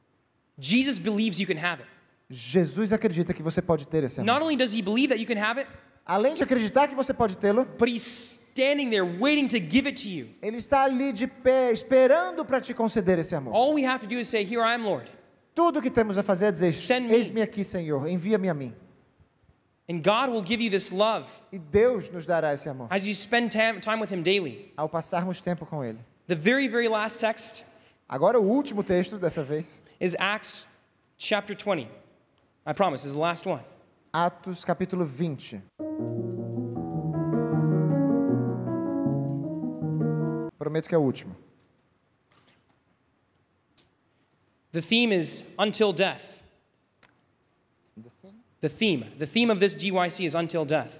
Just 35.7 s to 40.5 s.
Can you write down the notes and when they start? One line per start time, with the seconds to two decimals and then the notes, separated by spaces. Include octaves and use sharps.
35.79 D#4
35.99 A#2
36.18 F#3
36.37 A#2
36.56 B3
36.75 E2
36.94 D#3
37.13 E4
37.33 A#3
37.52 D#3
37.71 F#3
37.90 C#4
38.09 A#3
38.28 B2
38.47 F#3
38.67 E4
38.86 C#4
39.06 C#3
39.24 E3
39.43 D#4
39.62 B3
39.81 D#3
40.00 A#3
40.20 E4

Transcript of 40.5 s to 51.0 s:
Prometo que é o último. The theme is until death. The theme, the theme of this GYC is until death.